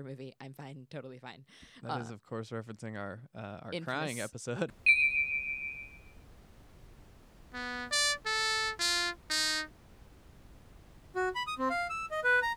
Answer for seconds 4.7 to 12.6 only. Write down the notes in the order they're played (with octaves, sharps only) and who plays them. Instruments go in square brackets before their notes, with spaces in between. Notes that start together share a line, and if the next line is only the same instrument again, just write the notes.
[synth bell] D7 D#7
[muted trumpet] B3
D5
A4
F4
D#4
[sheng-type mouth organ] F#4
B5
D#6
C4
F5
E6
D#5
B4
A#5